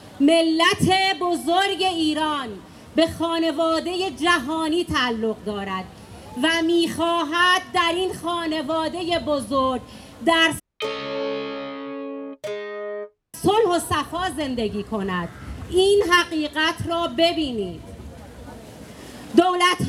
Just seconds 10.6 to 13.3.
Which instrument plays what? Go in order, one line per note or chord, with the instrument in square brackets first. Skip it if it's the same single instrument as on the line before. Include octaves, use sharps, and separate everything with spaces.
[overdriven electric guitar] C#4 D#5 [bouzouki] A4 C#5
[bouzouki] G#3 D#4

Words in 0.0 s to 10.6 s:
ملت بزرگ ایران به خانواده جهانی تعلق دارد و می‌خواهد در این خانواده بزرگ در